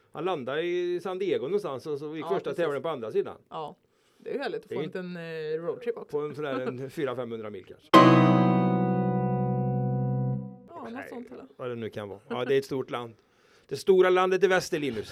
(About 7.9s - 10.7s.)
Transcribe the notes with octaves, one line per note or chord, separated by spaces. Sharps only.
C2 F#3 B3 D#4 E4 C6